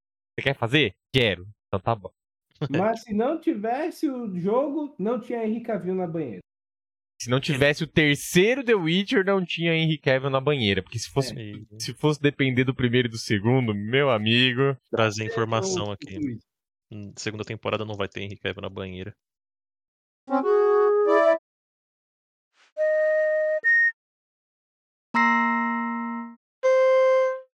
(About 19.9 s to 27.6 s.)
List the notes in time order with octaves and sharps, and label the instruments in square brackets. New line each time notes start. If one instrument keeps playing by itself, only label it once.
[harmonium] C4 C#4
[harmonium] F#4 [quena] G#4
[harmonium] E4 D5
[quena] E5
[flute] D#5
A#6
[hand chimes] A#3 A#5 C6 E6 A#6 C7
[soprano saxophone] C5